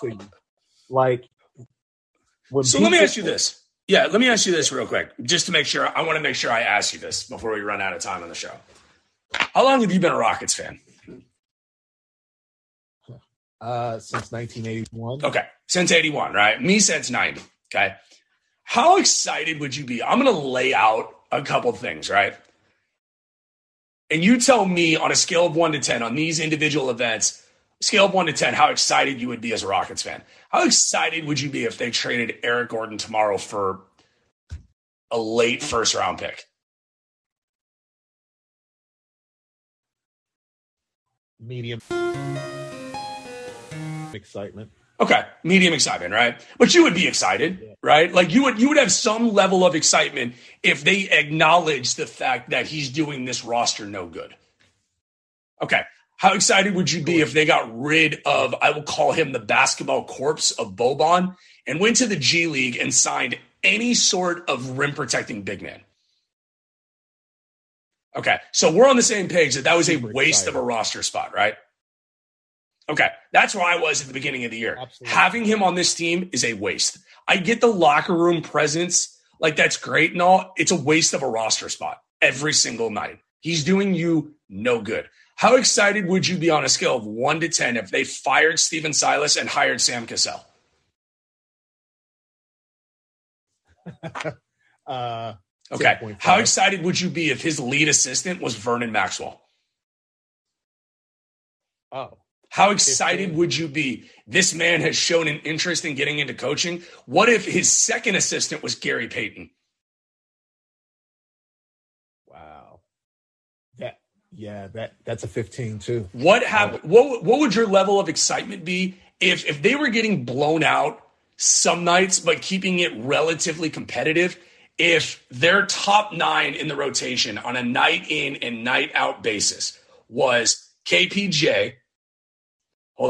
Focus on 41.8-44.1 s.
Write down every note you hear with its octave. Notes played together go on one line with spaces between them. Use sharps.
F4
C#3
D#5
C4
G#5
B3
A#2
D#3